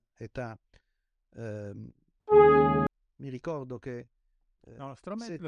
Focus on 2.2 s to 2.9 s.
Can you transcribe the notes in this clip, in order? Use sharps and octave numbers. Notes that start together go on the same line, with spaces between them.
D#2 C#3 G#3 G#4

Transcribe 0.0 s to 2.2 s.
età. Eh,